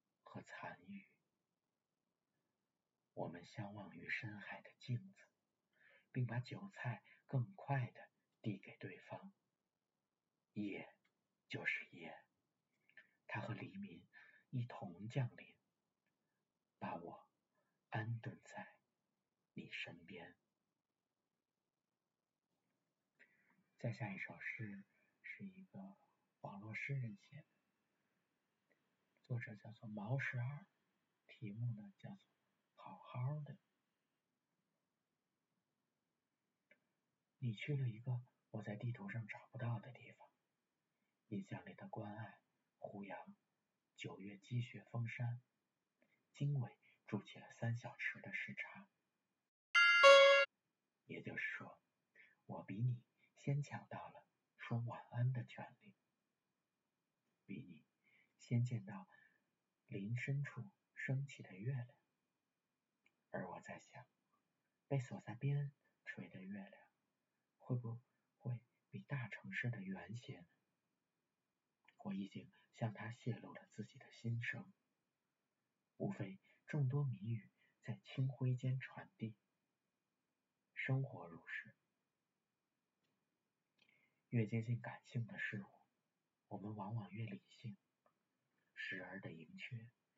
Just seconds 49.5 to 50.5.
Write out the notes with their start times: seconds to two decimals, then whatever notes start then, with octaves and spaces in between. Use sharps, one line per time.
49.75 F6 G#6 C7 F7
50.04 C#5